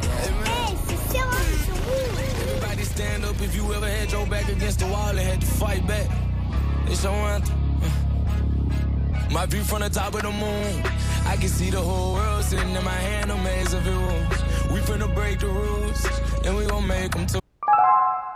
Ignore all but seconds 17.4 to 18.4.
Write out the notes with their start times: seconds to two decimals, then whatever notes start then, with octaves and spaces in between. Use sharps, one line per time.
17.63 D6
17.68 G#5
17.73 E6
17.78 F#5
17.84 C6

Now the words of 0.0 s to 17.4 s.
Hey, Cecilia, Everybody stand up if you ever had your back against the wall and had to fight back. It's your anthem. My view from the top of the moon. I can see the whole world sitting in my hand, a maze of you. We finna break the rules, and we gon' make them too.